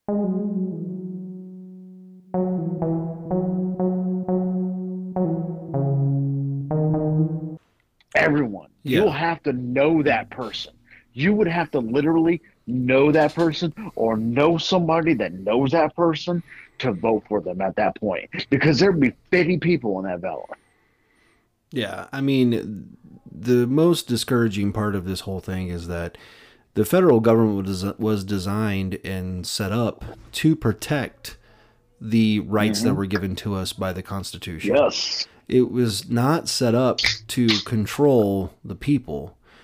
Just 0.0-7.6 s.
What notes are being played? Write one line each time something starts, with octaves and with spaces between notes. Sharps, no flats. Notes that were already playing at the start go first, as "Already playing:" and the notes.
G#3
F#3
G#3
F#3
E3
F#3
F#3
E3
E3
F#3
F#3
F#3
F#3
E3
C#3
D#3
D#3
E3